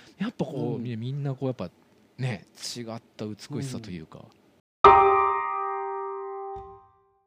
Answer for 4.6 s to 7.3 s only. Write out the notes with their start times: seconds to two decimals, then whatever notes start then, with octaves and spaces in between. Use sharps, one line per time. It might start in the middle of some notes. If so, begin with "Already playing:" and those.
4.84 G4 A#5 C6 D6 D#6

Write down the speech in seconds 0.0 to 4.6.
やっぱこう、うん。みみんなこうやっぱね違った美しさというか、